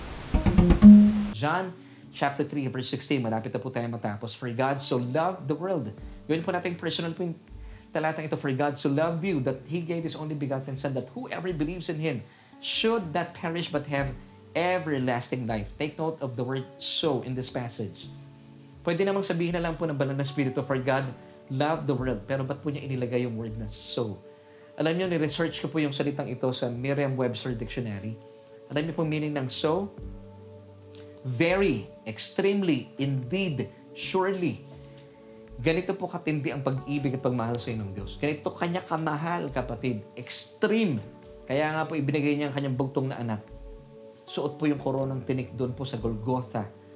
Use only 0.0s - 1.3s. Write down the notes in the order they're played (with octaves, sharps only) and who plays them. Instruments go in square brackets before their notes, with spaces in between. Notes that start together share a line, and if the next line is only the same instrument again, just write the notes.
[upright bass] D#4
F3
F3
F4
G#3